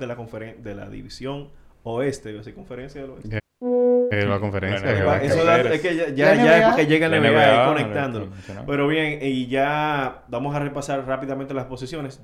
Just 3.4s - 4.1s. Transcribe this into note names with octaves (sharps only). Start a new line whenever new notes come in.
B3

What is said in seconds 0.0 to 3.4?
de la de la división oeste, iba a decir conferencia del oeste.